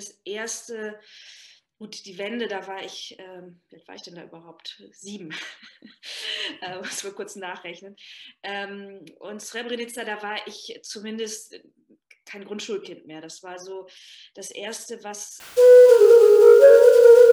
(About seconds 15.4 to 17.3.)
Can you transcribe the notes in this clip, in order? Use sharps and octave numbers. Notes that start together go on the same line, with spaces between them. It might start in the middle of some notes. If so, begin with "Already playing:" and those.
B4
A#4
G#4
A#4
G#4
A#4
C#5
A#4
B4
B4
A#4
B4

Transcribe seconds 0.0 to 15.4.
das erste. Und die Wende, da war ich, ähm, wie war ich denn da überhaupt? Sieben. äh, muss mal kurz nachrechnen. Ähm, und Srebrenica, da war ich zumindest kein Grundschulkind mehr. Das war so das Erste, was